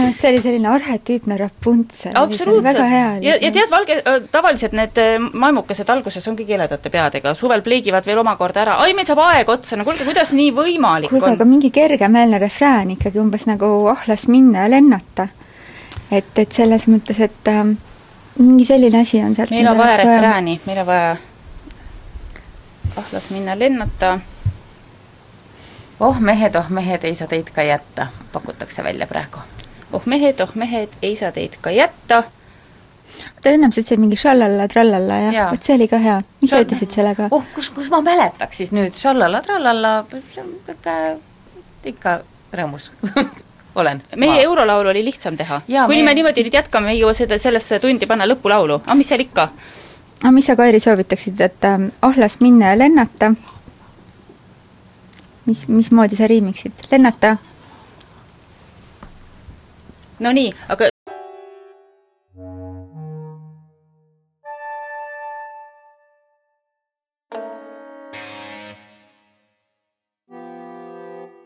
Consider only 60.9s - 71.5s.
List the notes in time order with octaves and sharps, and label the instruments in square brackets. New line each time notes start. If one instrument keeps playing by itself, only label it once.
[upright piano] F#4 G4 D5 E5 G5 G#5
[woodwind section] F#2
D#3
D5 A5
[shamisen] A3 A#3 [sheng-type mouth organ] C#4 D#4
[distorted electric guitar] G#2
[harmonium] F3 B3 G4